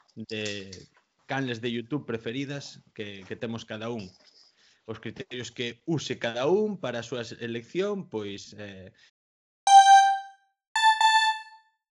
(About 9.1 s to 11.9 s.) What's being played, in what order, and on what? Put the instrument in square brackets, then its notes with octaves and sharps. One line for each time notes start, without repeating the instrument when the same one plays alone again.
[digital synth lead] G5
A5
A5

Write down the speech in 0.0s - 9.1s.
de canles de YouTube preferidas que, que temos cada un. Os criterios que use cada un para a súa elección, pois eh,